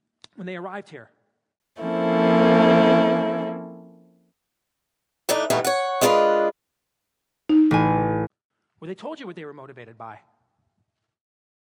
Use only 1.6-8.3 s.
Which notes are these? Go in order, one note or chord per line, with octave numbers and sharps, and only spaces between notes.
F3 A#3 C4 C#4 E4 A4
E3 A3 D4 D#4
G2 B2 E3 A3 B3 D#4
C#5 F#5
G#3 D4 F4 A#4 B4 D#5
D#4
A1 G#5